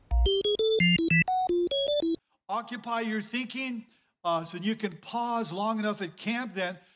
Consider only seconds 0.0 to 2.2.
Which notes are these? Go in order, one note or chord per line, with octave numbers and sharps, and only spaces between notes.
A#1
G4
G#4
A4
F3
E4
E3
F#5
F4
C#5
D5
E4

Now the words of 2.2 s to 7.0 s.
occupy your thinking, uh, so you can pause long enough at camp then